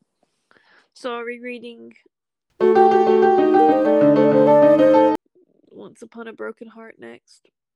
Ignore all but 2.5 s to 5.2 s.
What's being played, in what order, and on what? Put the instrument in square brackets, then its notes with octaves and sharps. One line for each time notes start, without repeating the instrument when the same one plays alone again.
[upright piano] A3 [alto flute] F#4
[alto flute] F#4 [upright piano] G4
[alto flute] F#4 [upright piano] G4
[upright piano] A3 [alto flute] F#4
[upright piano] G4
D#4
G4
[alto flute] A#4
[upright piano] D#4 [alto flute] C5
[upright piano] A3 [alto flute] D5
[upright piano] D3
[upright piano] A3 [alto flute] C5
[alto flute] D5
[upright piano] D3 [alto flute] C5
[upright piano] A4 [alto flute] D5
[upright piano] D#4
[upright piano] D#4 [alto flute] C5
[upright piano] A4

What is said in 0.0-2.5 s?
So are we reading